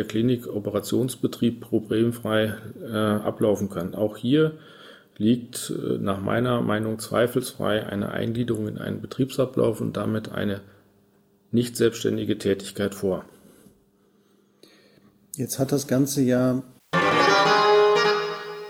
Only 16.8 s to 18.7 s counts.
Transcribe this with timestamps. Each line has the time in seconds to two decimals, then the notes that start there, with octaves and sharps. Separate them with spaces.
16.93 F2 F3
17.02 G2 G3
17.11 A#2 A#3
17.19 C#3 C#4
17.27 G3 G4
17.45 G#3 G#4
17.95 A#3 A#4
18.04 G#3 G#4